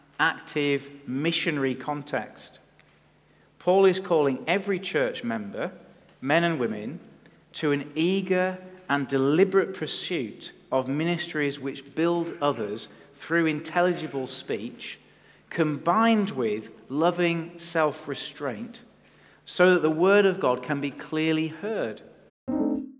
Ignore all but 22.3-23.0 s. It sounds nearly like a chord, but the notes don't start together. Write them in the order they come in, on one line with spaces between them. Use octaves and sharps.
C4 D#4 D4 A3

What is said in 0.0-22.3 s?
active missionary context. Paul is calling every church member, men and women, to an eager and deliberate pursuit of ministries which build others through intelligible speech, combined with loving self restraint, so that the Word of God can be clearly heard,